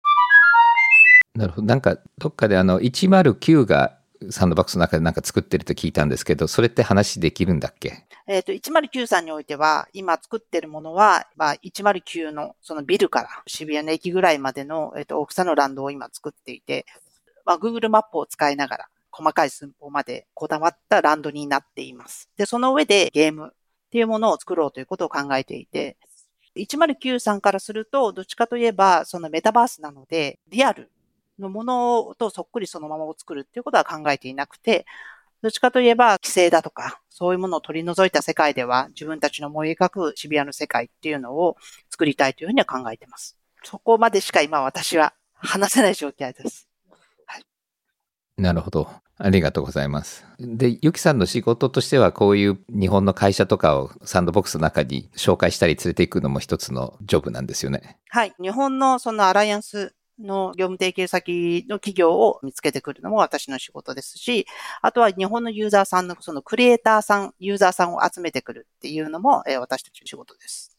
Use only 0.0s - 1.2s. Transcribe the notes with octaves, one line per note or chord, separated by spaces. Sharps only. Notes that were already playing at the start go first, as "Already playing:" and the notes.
D6
B5
G#6
F6
A#5
C7
E7
B6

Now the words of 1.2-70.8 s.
なるほど。なんか、どっかであの、109が サンドバックスの中でなんか作ってると聞いたんですけど、それって話できるんだっけ？えっ、ー、と、109さんにおいては、今作ってるものは、まあ、109のそのビルから渋谷の駅ぐらいまでの、えっ、ー、と、大きさのランドを今作っていて、まあ、Google マップを使いながら、細かい寸法までこだわったランドになっています。で、その上でゲームっていうものを作ろうということを考えていて、109さんからすると、どっちかといえば、そのメタバースなので、リアル のものとそっくりそのままを作るっていうことは考えていなくて、どっちかといえば、規制だとか、そういうものを取り除いた世界では、自分たちの思い描く渋谷の世界っていうのを作りたいというふうには考えています。そこまでしか今私は話せない状況です。なるほど。ありがとうございます。で、ゆきさんの仕事としては、こういう日本の会社とかをサンドボックスの中に紹介したり連れていくのも一つのジョブなんですよね。はい。日本のそのアライアンスの業務提携先の企業を見つけてくるのも私の仕事ですし、あとは日本のユーザーさんのそのクリエイターさん、ユーザーさんを集めてくるっていうのも、えー、私たちの仕事です。